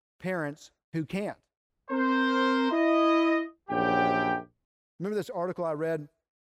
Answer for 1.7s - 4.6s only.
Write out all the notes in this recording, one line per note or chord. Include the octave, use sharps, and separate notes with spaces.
C4 A#4 C5
E4 D#5
A#1 F#2 G4 G5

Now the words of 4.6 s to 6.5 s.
Remember this article I read